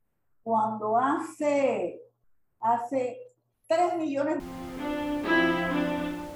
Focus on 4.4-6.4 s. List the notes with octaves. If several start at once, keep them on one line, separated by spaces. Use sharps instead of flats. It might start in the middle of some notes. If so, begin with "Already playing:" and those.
Already playing: F3 C4
D4
F3 C4 E4
D4